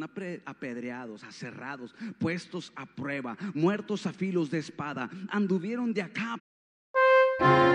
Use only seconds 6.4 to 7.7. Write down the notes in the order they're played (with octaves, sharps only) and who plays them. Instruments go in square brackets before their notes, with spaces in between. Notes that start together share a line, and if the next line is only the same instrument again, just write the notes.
[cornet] C5
[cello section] C#3 F4 [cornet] C4